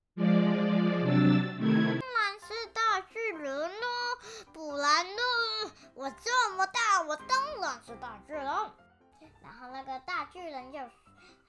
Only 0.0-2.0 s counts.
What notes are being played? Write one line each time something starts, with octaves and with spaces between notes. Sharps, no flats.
F3 G#3 D5
C3 F#3 D4 E6 A6
C3 D#3 A3 E4 G#6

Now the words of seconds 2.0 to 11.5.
然是大巨人喽，不然呢？我这么我当然是大巨人。”然后那个大巨人就哈